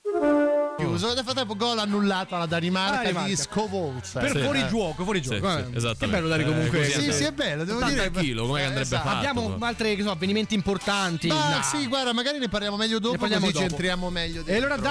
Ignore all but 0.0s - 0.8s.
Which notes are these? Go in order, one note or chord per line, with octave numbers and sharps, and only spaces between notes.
G#4
F4
D4